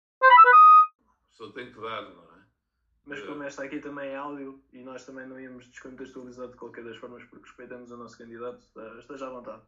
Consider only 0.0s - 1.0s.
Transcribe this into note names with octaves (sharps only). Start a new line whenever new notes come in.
C5
B5
E6
B4
D#6